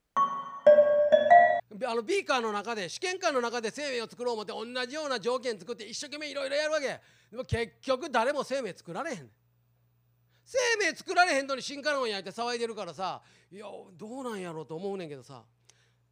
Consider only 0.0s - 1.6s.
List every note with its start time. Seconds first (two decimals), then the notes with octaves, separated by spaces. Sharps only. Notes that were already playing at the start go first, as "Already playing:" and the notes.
0.17 C#6
0.67 D5
1.12 D#5
1.30 F5